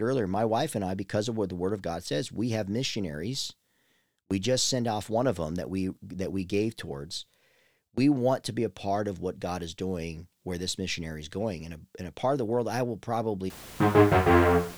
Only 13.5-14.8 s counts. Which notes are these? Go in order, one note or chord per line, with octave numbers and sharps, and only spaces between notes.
G#2
G#2
F#2
F2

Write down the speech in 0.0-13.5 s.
earlier, my wife and I, because of what the Word of God says, we have missionaries. We just send off one of them that we that we gave towards. We want to be a part of what God is doing where this missionary is going. In a, in a part of the world I will probably